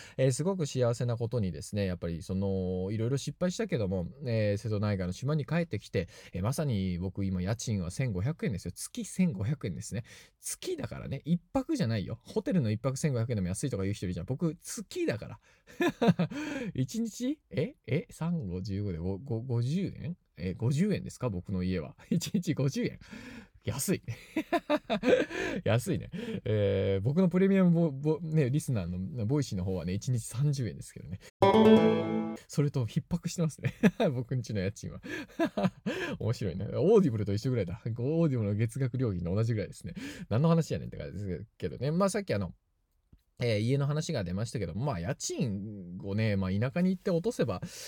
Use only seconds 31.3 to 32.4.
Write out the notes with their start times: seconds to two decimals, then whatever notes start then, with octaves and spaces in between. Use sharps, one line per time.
31.42 G3
31.54 A3
31.65 A3
31.76 E3